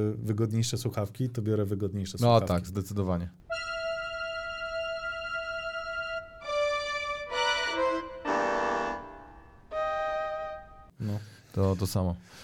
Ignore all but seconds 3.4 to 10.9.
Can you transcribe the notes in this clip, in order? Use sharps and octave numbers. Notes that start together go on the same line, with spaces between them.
E5 F6
D5 D6
B4 D5 E5 A#5 D6 F#6
E4 C5
E2 G2 A3 A#3 D4
D#5 G5